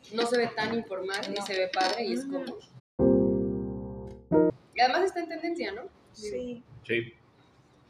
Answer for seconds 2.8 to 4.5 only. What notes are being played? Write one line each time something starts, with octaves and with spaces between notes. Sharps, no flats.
C2 A#2 A#3 G4 C5
F3 D#4 A#4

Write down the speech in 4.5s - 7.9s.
Y además está en tendencia, ¿no? Sí. Sí.